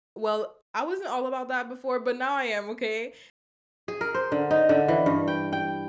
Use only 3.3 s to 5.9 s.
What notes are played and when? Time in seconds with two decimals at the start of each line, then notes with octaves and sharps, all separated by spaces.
3.88 G#4
4.01 A#4
4.14 C5
4.32 D3
4.51 D#4
4.69 D3
4.88 E3
5.06 G2
5.28 G5
5.53 G5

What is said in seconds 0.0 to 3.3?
Well, I wasn't all about that before, but now I am, okay?